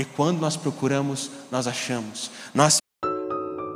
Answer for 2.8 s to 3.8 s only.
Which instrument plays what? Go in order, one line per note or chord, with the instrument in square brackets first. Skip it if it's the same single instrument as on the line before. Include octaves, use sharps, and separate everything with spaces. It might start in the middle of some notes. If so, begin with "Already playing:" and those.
[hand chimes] D#4 F#4 A4 C#5 [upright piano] E6
[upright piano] D#6
D6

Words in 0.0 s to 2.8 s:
quando nós procuramos, nós achamos. Nós